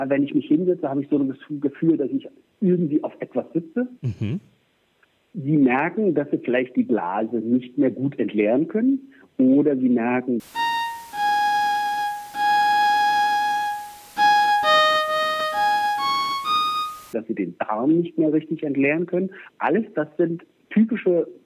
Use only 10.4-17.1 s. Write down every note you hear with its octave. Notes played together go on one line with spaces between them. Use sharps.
A#5
G#5
G#5
G#5
D#5
D#5
G#5
C#6
D#6